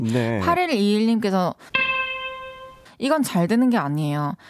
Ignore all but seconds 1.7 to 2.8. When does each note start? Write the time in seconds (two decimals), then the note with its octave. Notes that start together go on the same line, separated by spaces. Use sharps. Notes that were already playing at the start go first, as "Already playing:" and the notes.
1.75 C5